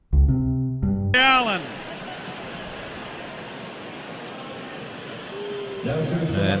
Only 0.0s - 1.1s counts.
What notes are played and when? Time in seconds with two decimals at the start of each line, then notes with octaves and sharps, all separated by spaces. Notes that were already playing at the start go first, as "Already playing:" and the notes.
0.13 C#2
0.28 C3
0.83 G2